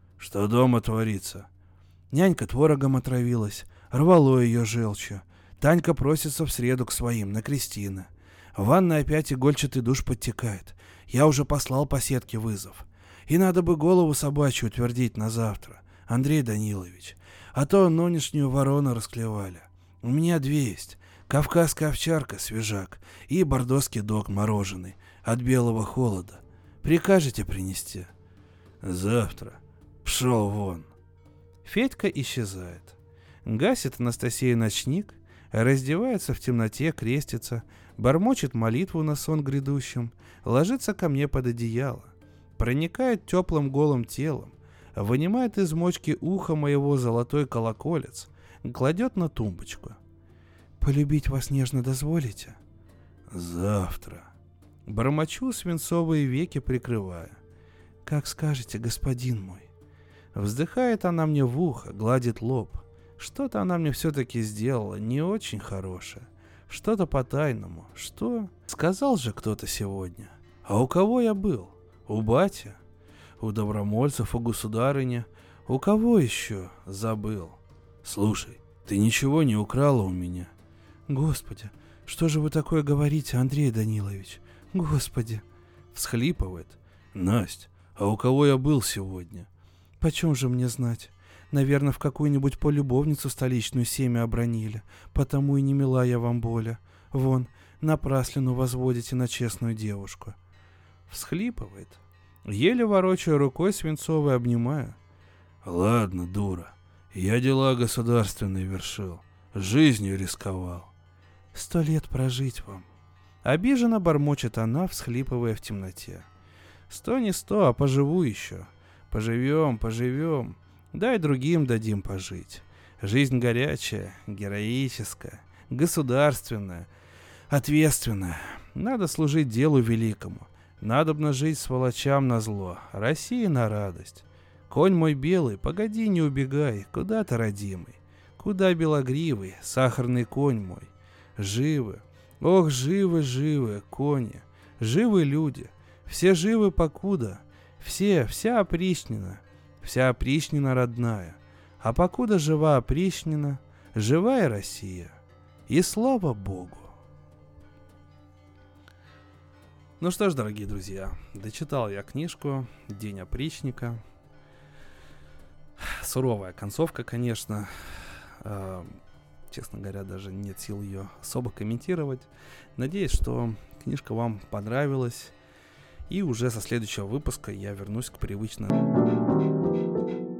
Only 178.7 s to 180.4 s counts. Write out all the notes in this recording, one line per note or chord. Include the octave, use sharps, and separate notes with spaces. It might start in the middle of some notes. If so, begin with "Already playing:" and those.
Already playing: C3 E3 A3 C#4
A#2 F#3 A3 D4 G4
D#3 G3 C4 D#4 F#4
F3 A#3 D#4 G4 B4
F#3 B3 E4 A4